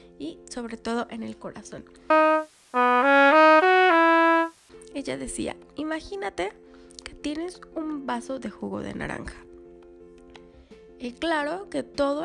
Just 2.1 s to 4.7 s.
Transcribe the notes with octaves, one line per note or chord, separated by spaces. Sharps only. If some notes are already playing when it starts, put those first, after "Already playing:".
Already playing: D#4
B3
C#4
D#4
F#4
E4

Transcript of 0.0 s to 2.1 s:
y sobre todo en el corazón.